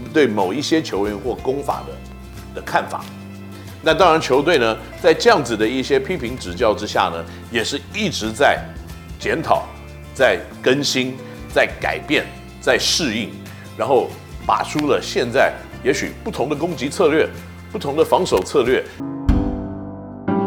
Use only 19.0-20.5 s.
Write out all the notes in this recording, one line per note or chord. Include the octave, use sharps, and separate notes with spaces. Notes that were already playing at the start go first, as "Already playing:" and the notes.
Already playing: F#2 C#3 E3
G1 G2 D3 G3 B3
A2 G3 C#4 G4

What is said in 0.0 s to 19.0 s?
对某一些球员或功法的的看法。那当然，球队呢，在这样子的一些批评指教之下呢，也是一直在检讨、在更新、在改变、在适应，然后把出了现在。也许不同的攻击策略、不同的防守策略、